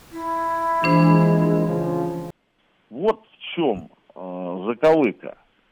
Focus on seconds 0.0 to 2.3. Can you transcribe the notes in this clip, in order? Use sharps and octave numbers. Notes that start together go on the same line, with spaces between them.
E4
A#1 E3 G#3 D4 C5
C#3 F3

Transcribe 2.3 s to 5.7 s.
Вот в чем заковыка.